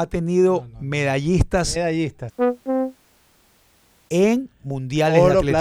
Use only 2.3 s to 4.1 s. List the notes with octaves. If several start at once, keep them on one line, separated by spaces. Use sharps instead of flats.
B3
C4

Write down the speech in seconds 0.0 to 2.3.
ha tenido No, no, no. medallistas Medallistas.